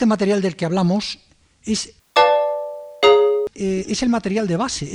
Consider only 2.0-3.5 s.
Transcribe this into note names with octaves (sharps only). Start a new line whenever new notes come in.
B4 D5 F5 A5 D6
G#4 C#5 F5 A#5 D#6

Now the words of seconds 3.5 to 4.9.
eh, es el material de base,